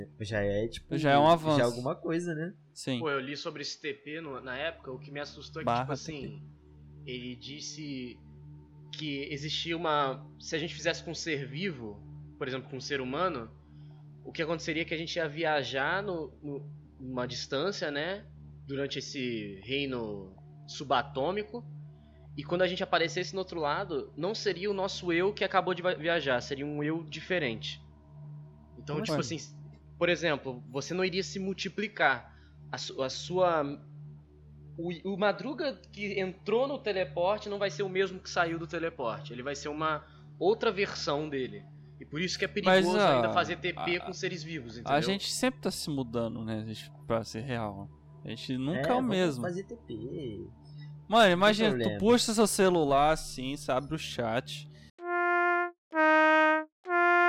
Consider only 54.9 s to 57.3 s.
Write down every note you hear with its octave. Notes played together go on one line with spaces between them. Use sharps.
F4
D#4
F4